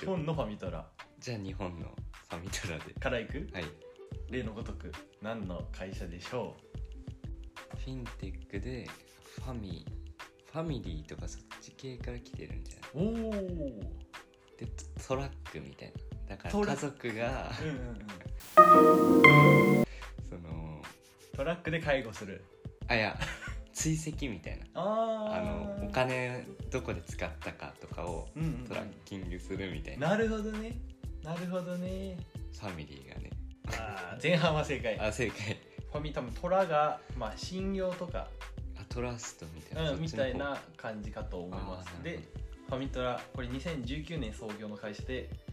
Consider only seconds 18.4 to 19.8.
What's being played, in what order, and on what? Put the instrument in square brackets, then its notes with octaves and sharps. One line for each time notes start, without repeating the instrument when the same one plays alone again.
[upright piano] F3 [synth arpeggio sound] D#5
[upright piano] C4 D#4 A#4
F3
C4 D#4 A#4
[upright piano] D3 [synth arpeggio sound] C6
[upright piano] G3 A#3 F4 C5
D3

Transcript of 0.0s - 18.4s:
日本のファミトラ。じゃあ日本のファミトラで。からいく？はい。例のごとく何の会社でしょフィンテックでファミファミリーとかそっち系から来てるんじゃない？うおおでトトラックみたいな。だから家族がうんうんうん。